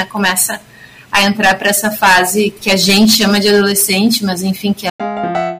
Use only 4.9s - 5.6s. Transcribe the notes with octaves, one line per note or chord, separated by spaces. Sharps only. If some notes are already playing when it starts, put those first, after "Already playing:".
G#3 F5
F5
F3
E5 F#5